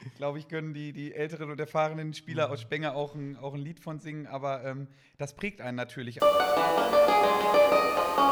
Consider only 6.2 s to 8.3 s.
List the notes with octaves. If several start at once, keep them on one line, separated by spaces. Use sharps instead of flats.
D5
F#5
E3
A#3
D5
G#4
G#3
G#3
D5
D#5
F3
C#4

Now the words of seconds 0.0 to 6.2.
Glaube ich, können die, die älteren und erfahrenen Spieler mhm. aus Spenger auch ein, auch ein Lied von singen, aber ähm, das prägt einen natürlich